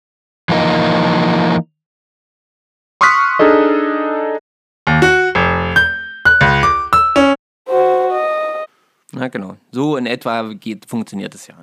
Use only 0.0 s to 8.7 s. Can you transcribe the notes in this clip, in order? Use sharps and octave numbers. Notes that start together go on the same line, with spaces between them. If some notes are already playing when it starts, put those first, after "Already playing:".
E3 F3 A#3 D#4
C6 C#6 D#6 F6 F#6 B6
D4 D#4 G#4 A4 D#5
D#2
F#4
F1
G6
F#6
C#2
D6
E6
C#4
F#4 C5
D#5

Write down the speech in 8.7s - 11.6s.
Ja, genau. So in etwa geht, funktioniert es ja.